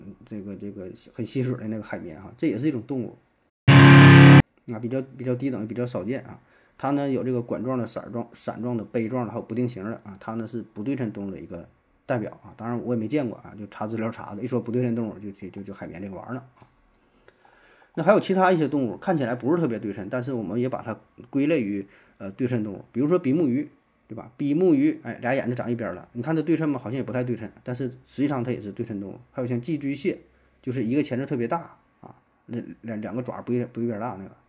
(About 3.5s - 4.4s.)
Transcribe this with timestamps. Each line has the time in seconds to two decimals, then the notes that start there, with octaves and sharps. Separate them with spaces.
3.68 C#3 F3